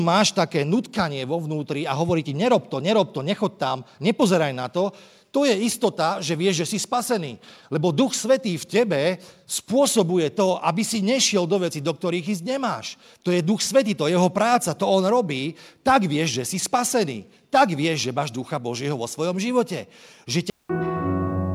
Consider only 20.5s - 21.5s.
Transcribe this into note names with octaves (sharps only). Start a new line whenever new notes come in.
E3 F#4
F#2
F#2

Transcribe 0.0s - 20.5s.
máš také nutkanie vo vnútri a hovorí ti, nerob to, nerob to, nechod tam, nepozeraj na to, to je istota, že vieš, že si spasený. Lebo Duch Svetý v tebe spôsobuje to, aby si nešiel do veci, do ktorých ísť nemáš. To je Duch Svetý, to je jeho práca, to on robí. Tak vieš, že si spasený. Tak vieš, že máš Ducha Božieho vo svojom živote. Že